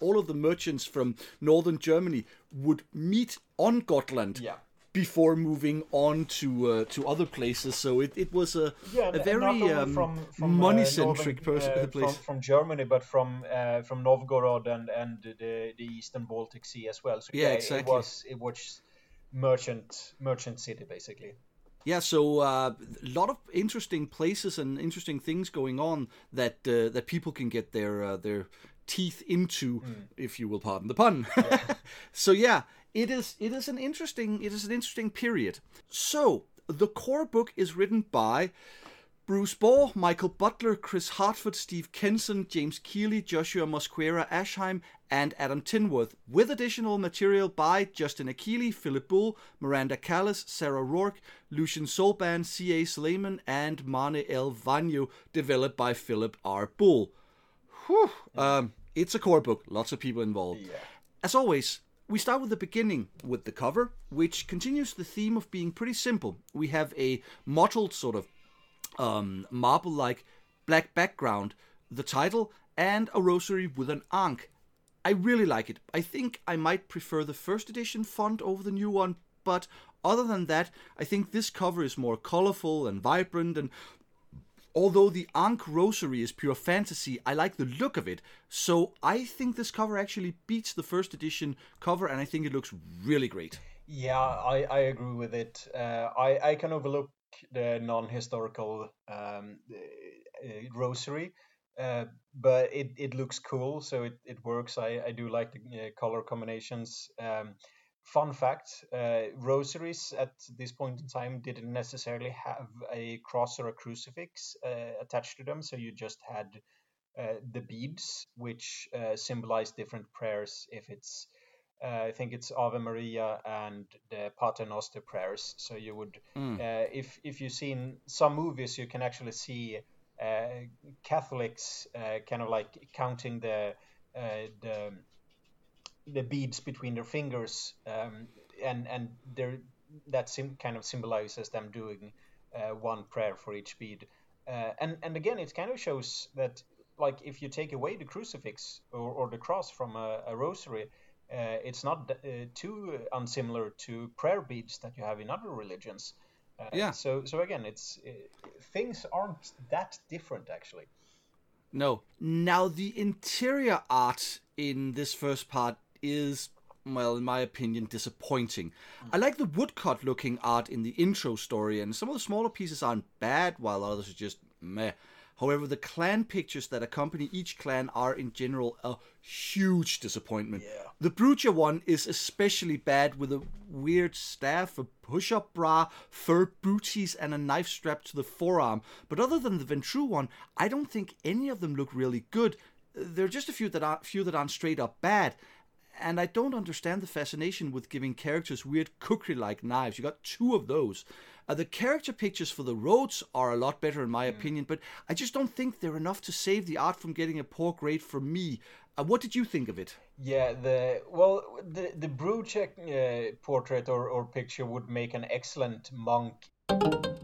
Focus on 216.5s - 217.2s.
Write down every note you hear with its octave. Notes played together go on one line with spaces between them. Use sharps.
G3 C5
D#3 G#4
A#4
C5